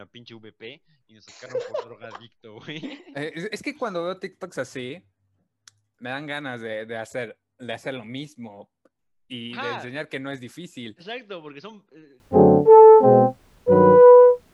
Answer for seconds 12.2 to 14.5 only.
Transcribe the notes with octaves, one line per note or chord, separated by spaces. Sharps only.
F#2 D3 F#3 A3 C4 G#4
A4
B2 G#3 C4
G2 D#3 F#3 B4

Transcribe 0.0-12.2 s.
pinche VP y nos sacaron por drogadicto, güey. Eh, es, es que cuando veo TikToks así, me dan ganas de, de hacer, de hacer lo mismo y de Ajá. enseñar que no es difícil. Exacto, porque son eh,